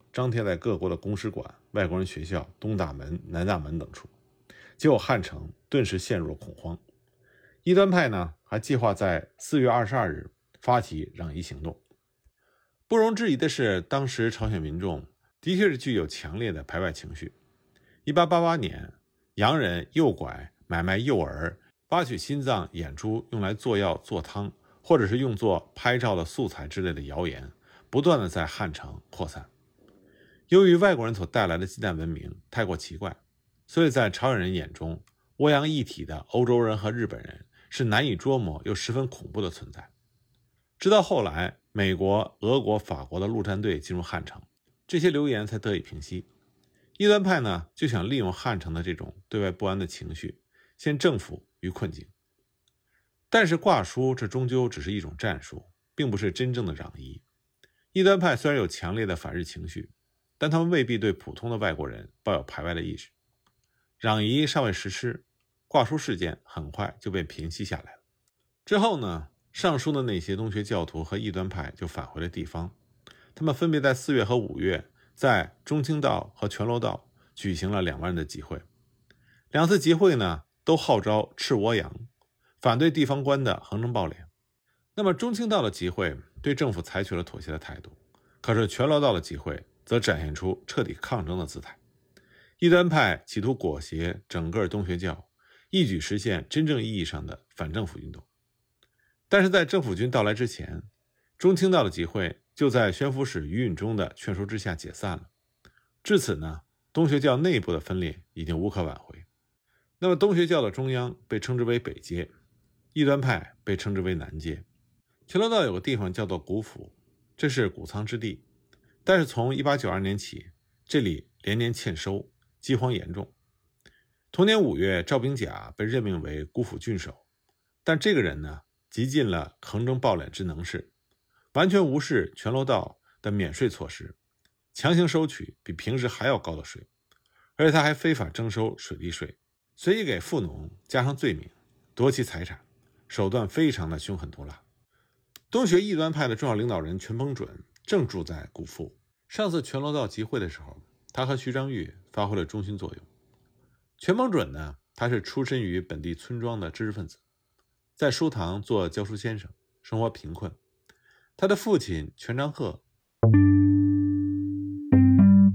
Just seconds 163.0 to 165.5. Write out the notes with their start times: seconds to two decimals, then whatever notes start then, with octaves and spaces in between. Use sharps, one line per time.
163.23 A2
163.33 G2 D4
164.92 G2 C4
165.19 G3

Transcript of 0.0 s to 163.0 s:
张贴在各国的公使馆、外国人学校、东大门、南大门等处，结果汉城顿时陷入了恐慌。异端派呢，还计划在四月二十二日。发起攘夷行动，不容置疑的是，当时朝鲜民众的确是具有强烈的排外情绪。一八八八年，洋人诱拐、买卖幼儿、挖取心脏、眼珠用来做药、做汤，或者是用作拍照的素材之类的谣言，不断的在汉城扩散。由于外国人所带来的近代文明太过奇怪，所以在朝鲜人眼中，窝洋一体的欧洲人和日本人是难以捉摸又十分恐怖的存在。直到后来，美国、俄国、法国的陆战队进入汉城，这些流言才得以平息。异端派呢，就想利用汉城的这种对外不安的情绪，陷政府于困境。但是挂书这终究只是一种战术，并不是真正的攘夷。异端派虽然有强烈的反日情绪，但他们未必对普通的外国人抱有排外的意识。攘夷尚未实施，挂书事件很快就被平息下来了。之后呢，上书的那些东学教徒和异端派就返回了地方，他们分别在四月和五月在中清道和全罗道举行了两万人的集会。两次集会呢，都号召赤窝羊。反对地方官的横征暴敛，那么中清道的集会对政府采取了妥协的态度，可是全罗道的集会则展现出彻底抗争的姿态。异端派企图裹挟整个东学教，一举实现真正意义上的反政府运动。但是在政府军到来之前，中清道的集会就在宣抚使于允中的劝说之下解散了。至此呢，东学教内部的分裂已经无可挽回。那么东学教的中央被称之为北街。异端派被称之为南街，全罗道有个地方叫做古府，这是谷仓之地。但是从1892年起，这里连年欠收，饥荒严重。同年五月，赵炳甲被任命为古府郡守，但这个人呢，极尽了横征暴敛之能事，完全无视全罗道的免税措施，强行收取比平时还要高的税，而且他还非法征收水利税，随意给富农加上罪名，夺其财产。手段非常的凶狠毒辣。东学异端派的重要领导人全鹏准正住在古富。上次全罗道集会的时候，他和徐章玉发挥了中心作用。全鹏准呢，他是出身于本地村庄的知识分子，在书堂做教书先生，生活贫困。他的父亲全章鹤